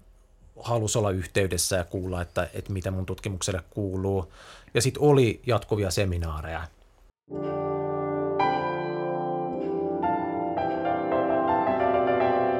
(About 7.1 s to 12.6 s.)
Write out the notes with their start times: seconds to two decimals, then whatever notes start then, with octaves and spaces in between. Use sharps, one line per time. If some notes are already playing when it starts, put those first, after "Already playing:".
7.30 F2 D3 G3 D4 G4
8.39 D3 F3 C4 G5 B5
9.48 F2 E3 G3 D4
10.03 F5 A5
10.57 G2 E3 G3 C4 E5 G5
10.85 D5 F5
11.11 C5 E5
11.30 E5 G5
11.48 F5 A5
11.67 B2 G3 C4 E5 G5
11.80 D5 F5
11.94 D5 F5
12.07 D5 F5
12.20 E5 G5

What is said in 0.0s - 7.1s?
halusi olla yhteydessä ja kuulla, että, että mitä mun tutkimukselle kuuluu. Ja sitten oli jatkuvia seminaareja